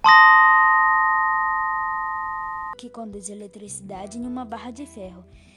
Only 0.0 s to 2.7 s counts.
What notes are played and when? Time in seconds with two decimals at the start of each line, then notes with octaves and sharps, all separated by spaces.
0.04 A5 C6 D#6 A#6